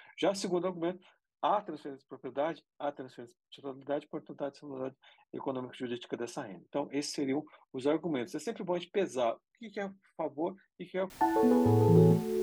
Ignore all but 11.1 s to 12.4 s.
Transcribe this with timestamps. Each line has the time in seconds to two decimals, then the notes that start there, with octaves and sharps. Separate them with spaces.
11.21 E4 F#5 A5
11.36 A4 C#5
11.43 B3
11.51 G#4 B4
11.66 A2 G#4
11.81 G#4
11.88 E3
11.96 F#4 A4
12.11 A3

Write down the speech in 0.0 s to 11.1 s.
Já segundo argumento, há transferência de propriedade, há transferência de titularidade, portanto, há disponibilidade econômica jurídica dessa renda. Então, esses seriam os argumentos. É sempre bom a gente pesar o que é a favor e o que é